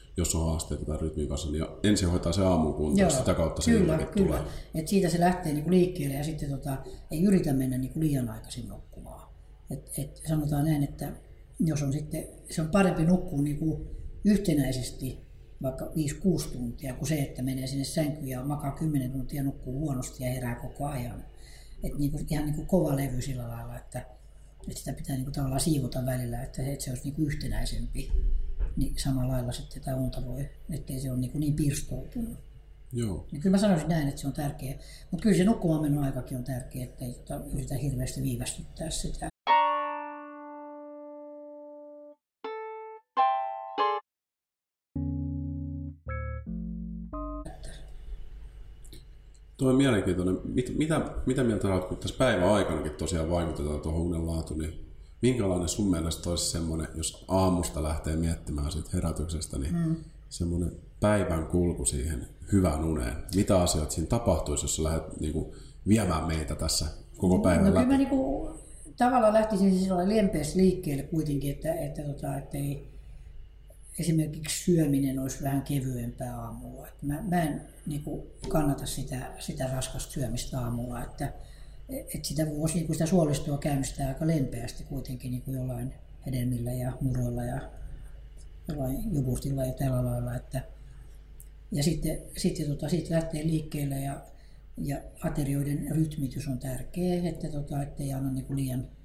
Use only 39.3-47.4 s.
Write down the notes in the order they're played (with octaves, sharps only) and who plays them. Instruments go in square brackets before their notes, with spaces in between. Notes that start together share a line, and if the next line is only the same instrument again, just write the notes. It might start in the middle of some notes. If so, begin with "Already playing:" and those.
[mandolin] D4 A#5 C#6
[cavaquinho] A4
E5 G5 A5 C6
G#4 A4 D5 C6
[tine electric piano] E2 D3 B3 C#4
D2 A2 C5 E6 G#6 C#7
A1 F3 A3
G1 D4 D#5 C6 D#6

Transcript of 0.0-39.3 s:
jos on haasteita tai rytmin kanssa, niin ensin hoitaa se aamun kuntoon, Joo, sitä kautta se kyllä, kyllä. tulee. Et siitä se lähtee niinku liikkeelle ja sitten tota, ei yritä mennä niinku liian aikaisin nukkumaan. Et, et sanotaan näin, että jos on sitten, se on parempi nukkua niinku yhtenäisesti vaikka 5-6 tuntia kuin se, että menee sinne sänkyyn ja makaa 10 tuntia, nukkuu huonosti ja herää koko ajan. Et niinku, ihan niinku kova levy sillä lailla, että, että sitä pitää niinku tavallaan siivota välillä, että se, että se olisi niinku yhtenäisempi niin samalla lailla sitten tätä unta voi, ettei se ole niin, niin pirstoutunut. Joo. Niin kyllä mä sanoisin näin, että se on tärkeä. Mutta kyllä se nukkumaan menon aikakin on tärkeä, että ei tota, yritä hirveästi viivästyttää sitä.